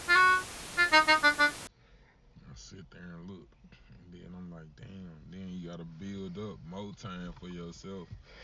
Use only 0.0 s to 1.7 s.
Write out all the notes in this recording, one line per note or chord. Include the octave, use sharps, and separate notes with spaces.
F4
F#4
F4
D#4
D#4
D4
D4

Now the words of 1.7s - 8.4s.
I sit there and look. And then I'm like, damn. Then you gotta build up more time for yourself.